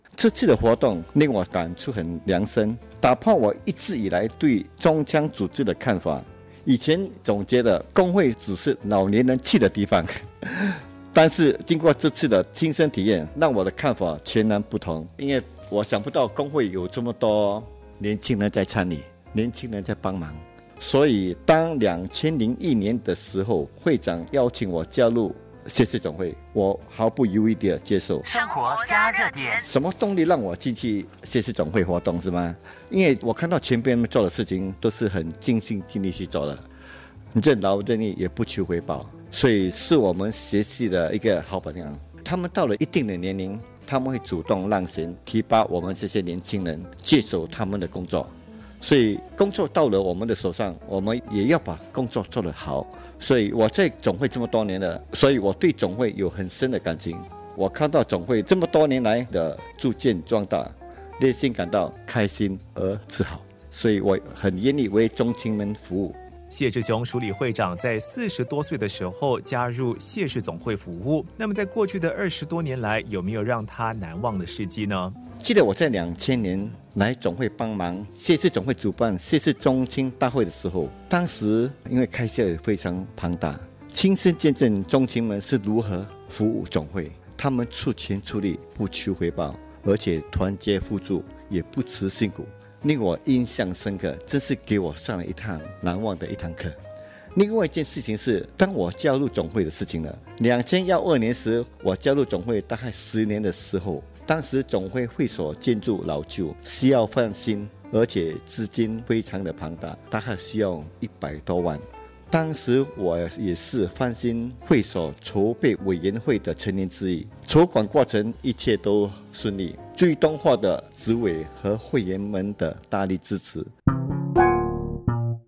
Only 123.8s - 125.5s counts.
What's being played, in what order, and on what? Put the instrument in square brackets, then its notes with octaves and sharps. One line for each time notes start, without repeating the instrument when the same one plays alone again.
[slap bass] C3 E3
C#3 F3
[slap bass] D1 A#3 [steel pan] F4 F#5 G#5
[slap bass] A#2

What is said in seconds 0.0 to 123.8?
这次的活动令我感触很良深，打破我一直以来对中枪组织的看法。以前总觉得工会只是老年人去的地方，但是经过这次的亲身体验，让我的看法全然不同。因为我想不到工会有这么多年轻人在参与，年轻人在帮忙。所以当两千零一年的时候，会长邀请我加入。谢谢总会，我毫不犹豫地接受。生活加热点，什么动力让我进去谢谢总会活动是吗？因为我看到前辈们做的事情都是很尽心尽力去做的，任劳任怨也不求回报，所以是我们学习的一个好榜样。他们到了一定的年龄，他们会主动让贤，提拔我们这些年轻人接手他们的工作。所以工作到了我们的手上，我们也要把工作做得好。所以我在总会这么多年了，所以我对总会有很深的感情。我看到总会这么多年来的逐渐壮大，内心感到开心而自豪。所以我很愿意为中青们服务。谢志雄署理会长在四十多岁的时候加入谢氏总会服务。那么在过去的二十多年来，有没有让他难忘的事迹呢？记得我在两千年来总会帮忙谢谢总会主办谢氏中青大会的时候，当时因为开销也非常庞大，亲身见证中青们是如何服务总会，他们出钱出力不求回报，而且团结互助也不辞辛苦，令我印象深刻，真是给我上了一堂难忘的一堂课。另外一件事情是，当我加入总会的事情了。两千幺二年时，我加入总会大概十年的时候。当时总会会所建筑老旧，需要翻新，而且资金非常的庞大，大概需要一百多万。当时我也是翻新会所筹备委员会的成员之一，筹款过程一切都顺利。最动化的执委和会员们的大力支持，